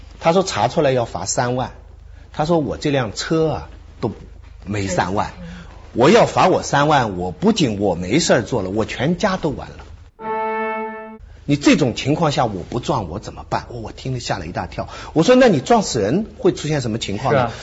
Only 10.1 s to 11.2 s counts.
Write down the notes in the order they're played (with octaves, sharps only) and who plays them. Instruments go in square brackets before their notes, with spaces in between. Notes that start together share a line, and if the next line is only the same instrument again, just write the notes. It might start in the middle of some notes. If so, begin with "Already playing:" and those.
[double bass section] A3 [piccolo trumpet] A4